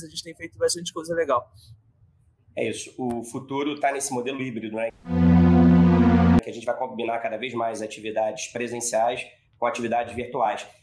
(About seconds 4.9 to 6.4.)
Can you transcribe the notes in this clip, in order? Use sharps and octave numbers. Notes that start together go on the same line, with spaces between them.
F2 F3 B3
A#3